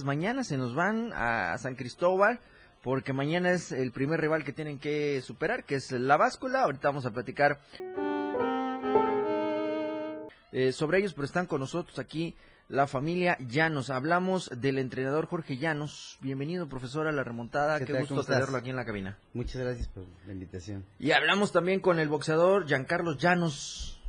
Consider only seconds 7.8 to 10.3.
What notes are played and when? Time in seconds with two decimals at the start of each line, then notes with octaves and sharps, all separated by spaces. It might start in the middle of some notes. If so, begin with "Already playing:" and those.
Already playing: F#4
7.96 D4 G4
8.34 B4
8.39 C4 A#4
8.83 C4 G#4
8.95 A4
9.06 G#4
9.26 D#4